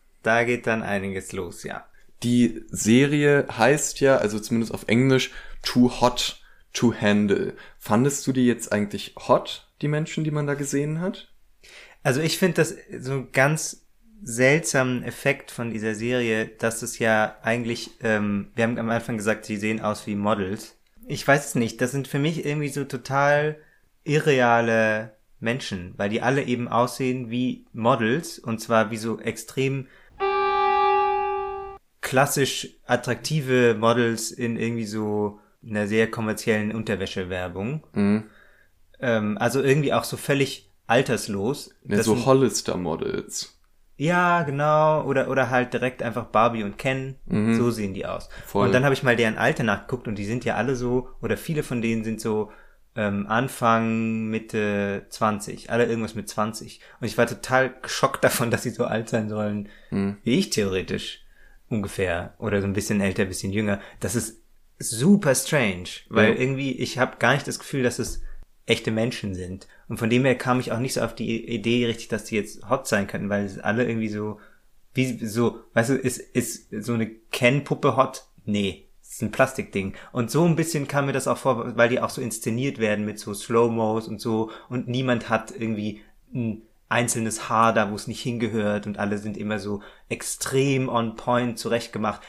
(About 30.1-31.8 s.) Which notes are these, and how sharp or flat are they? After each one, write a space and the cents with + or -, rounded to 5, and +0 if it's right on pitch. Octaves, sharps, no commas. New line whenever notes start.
G4 +0 G#5 +0